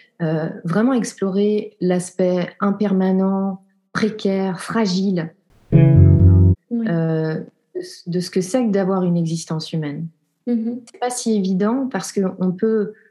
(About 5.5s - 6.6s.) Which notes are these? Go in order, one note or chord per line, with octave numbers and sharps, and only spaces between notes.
C#3 E3
F#2
F#2